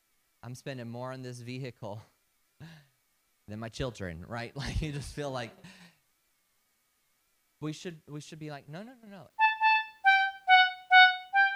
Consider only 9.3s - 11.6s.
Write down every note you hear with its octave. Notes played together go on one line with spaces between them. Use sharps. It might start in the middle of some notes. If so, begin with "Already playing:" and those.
A5
A5
G5
F#5
F#5
G5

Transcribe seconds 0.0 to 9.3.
I'm spending more on this vehicle than my children, right? Like you just feel like we should we should be like no no no no.